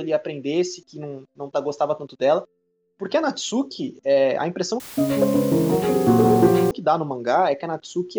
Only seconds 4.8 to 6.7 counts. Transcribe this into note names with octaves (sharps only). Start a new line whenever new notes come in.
C#3 D#5
C#5
G#3
C5
C#3 B4
E3 A#4
F#3 A#4
G#4
C4
G4
A#2 F#4
A4
F#3
A4
F3 G4